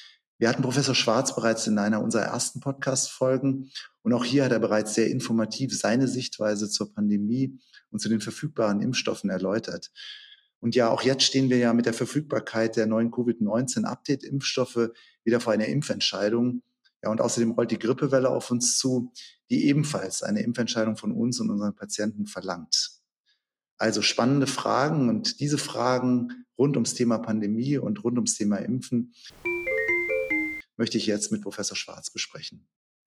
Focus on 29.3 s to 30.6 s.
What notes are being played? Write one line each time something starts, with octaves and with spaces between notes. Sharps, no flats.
F4 D7
A4 C5 C7
A#6
F4 C7
A4 C5 D7
D#4 C7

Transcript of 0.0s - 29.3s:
Wir hatten Professor Schwarz bereits in einer unserer ersten Podcast-Folgen und auch hier hat er bereits sehr informativ seine Sichtweise zur Pandemie und zu den verfügbaren Impfstoffen erläutert. Und ja, auch jetzt stehen wir ja mit der Verfügbarkeit der neuen Covid-19-Update-Impfstoffe wieder vor einer Impfentscheidung. Ja, und außerdem rollt die Grippewelle auf uns zu, die ebenfalls eine Impfentscheidung von uns und unseren Patienten verlangt. Also spannende Fragen und diese Fragen rund ums Thema Pandemie und rund ums Thema Impfen